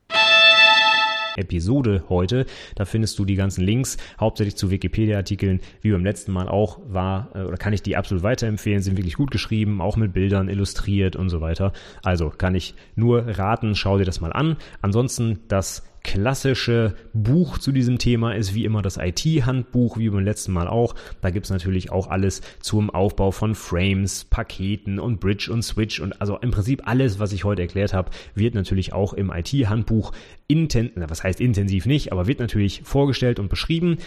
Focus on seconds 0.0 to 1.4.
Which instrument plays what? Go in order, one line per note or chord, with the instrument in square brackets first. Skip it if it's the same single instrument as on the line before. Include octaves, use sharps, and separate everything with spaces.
[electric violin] E5 A5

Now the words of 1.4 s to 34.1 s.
Episode heute. Da findest du die ganzen Links, hauptsächlich zu Wikipedia-Artikeln, wie beim letzten Mal auch war, äh, oder kann ich die absolut weiterempfehlen, sind wirklich gut geschrieben, auch mit Bildern illustriert und so weiter. Also kann ich nur raten, schau dir das mal an. Ansonsten das klassische Buch zu diesem Thema ist wie immer das IT-Handbuch, wie beim letzten Mal auch. Da gibt's natürlich auch alles zum Aufbau von Frames, Paketen und Bridge und Switch und also im Prinzip alles, was ich heute erklärt habe, wird natürlich auch im IT-Handbuch intensiv, was heißt intensiv nicht, aber wird natürlich vorgestellt und beschrieben.